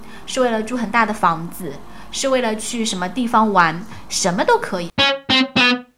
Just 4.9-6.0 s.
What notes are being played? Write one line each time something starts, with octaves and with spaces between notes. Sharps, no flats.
C#4
C4
C4
B3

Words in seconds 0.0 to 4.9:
是为了住很大的房子，是为了去什么地方玩，什么都可以。